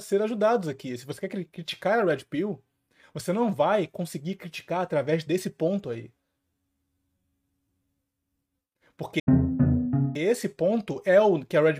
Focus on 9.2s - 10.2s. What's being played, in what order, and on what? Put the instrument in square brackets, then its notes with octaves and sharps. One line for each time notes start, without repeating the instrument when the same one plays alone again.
[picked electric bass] E2 C#3 C4
E2 C#3 B3
C#3